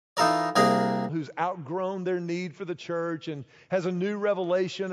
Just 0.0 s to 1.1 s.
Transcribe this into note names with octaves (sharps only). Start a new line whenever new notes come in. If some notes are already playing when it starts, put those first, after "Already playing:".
E3 D#4 F4 A4 A#4 D5
C2 A#3 D4 G#4 A#4 D5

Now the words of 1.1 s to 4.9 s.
who's outgrown their need for the church and has a new revelation